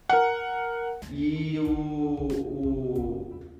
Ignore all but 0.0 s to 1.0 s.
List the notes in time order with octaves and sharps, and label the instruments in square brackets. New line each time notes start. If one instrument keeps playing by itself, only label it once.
[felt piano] A#4 F#5